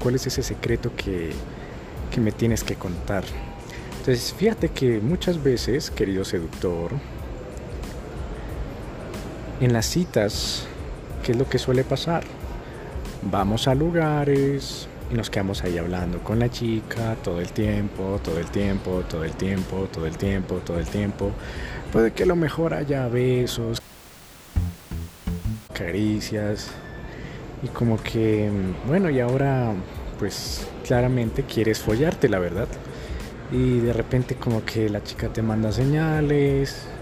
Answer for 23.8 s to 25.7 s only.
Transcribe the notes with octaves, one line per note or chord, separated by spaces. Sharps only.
F2
E2
F2
A2